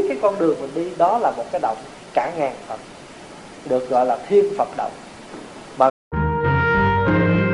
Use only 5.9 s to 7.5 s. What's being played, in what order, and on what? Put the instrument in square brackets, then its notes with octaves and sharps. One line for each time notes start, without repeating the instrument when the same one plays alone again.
[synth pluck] D#2 D#3 G#3 [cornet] A#4
[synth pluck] F2 C#3 F3 [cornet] A#4
[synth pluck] G1 G2 G3
[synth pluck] G#2 F3 G#3 D#4 [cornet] C5
[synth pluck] G3